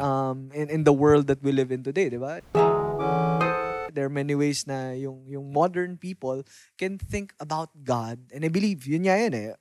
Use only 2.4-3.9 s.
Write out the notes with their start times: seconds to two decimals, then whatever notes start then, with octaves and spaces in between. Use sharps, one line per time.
2.55 D2 E3 G#3 G#4 E5 A#5
2.99 D3 C#4 D6
3.41 A4 C5 F#5 A5 D#6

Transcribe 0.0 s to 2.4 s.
um in, in the world that we live in today, diba?